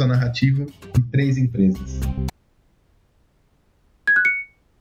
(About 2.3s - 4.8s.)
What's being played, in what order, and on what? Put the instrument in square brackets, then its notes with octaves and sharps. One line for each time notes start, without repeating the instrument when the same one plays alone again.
[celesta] G#6
F#6
C#7